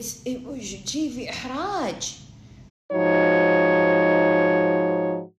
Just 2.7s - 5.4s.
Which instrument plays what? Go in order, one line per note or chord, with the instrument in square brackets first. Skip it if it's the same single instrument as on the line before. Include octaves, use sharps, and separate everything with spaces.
[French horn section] G#2 F3 D#4 F#4 C#5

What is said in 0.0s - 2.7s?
جي في إحراج.